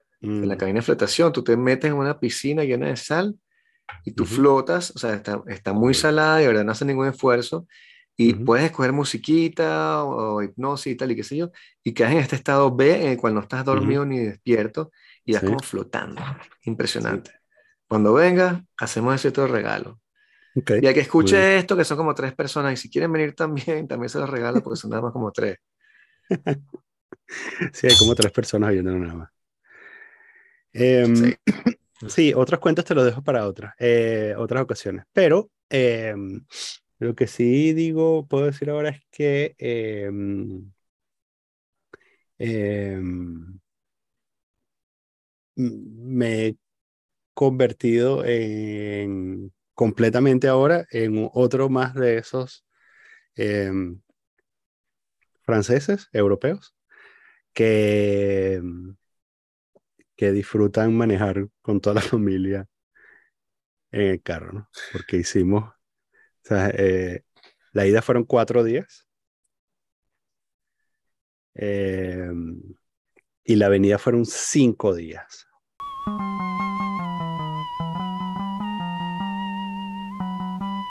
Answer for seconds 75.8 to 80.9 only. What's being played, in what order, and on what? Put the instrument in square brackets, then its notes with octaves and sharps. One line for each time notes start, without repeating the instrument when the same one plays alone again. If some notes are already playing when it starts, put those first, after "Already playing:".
Already playing: [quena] C#6
[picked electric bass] G#3
[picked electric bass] G3 [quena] C6
[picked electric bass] F#3
G3
G3
[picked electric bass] F3 [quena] C6
[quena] B5
[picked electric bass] E3
D#3
E3
F3
F#3
F#3
F#3
G3
[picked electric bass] G#3 [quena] A#5 B5
[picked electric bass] F3
F3
G3
[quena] C6
[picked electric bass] F#3 [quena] B5
[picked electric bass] F#3
[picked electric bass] G3 [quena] B5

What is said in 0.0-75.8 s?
En la mm, cabina de flotación, tú te metes en una piscina llena de sal y tú Ujú. flotas, o sea, está, está muy salada y de verdad no hace ningún esfuerzo. Y Ujú. puedes escoger musiquita o, o hipnosis y tal y qué sé yo, y quedas en este estado B en el cual no estás dormido ni despierto y vas Sí. como flotando. Impresionante. Cuando vengas, hacemos ese otro regalo. ok, Y al que escuche esto, que son como tres personas, y si quieren venir también, también se los regalo porque son nada más como tres. Sí, hay como tres personas viendo nada más. Em, Sí. Sí, otros cuentos te los dejo para otras, eh, otras ocasiones. Pero em, lo que sí digo, puedo decir ahora es que em, em, me he convertido en completamente ahora en otro más de esos em, franceses, europeos, que, que disfrutan manejar con toda la familia en el carro, ¿no? Porque hicimos, o sea, eh, la ida fueron cuatro días eh, y la venida fueron cinco días